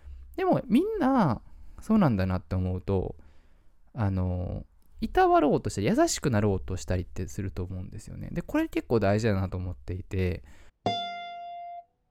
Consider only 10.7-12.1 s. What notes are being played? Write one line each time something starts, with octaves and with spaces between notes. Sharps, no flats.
F5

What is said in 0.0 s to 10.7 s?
でもみんなそうなんだなって思うと、あの、いたわろうとして優しくなろうとしたりってすると思うんですよね。で、これ結構大事だなと思っていて、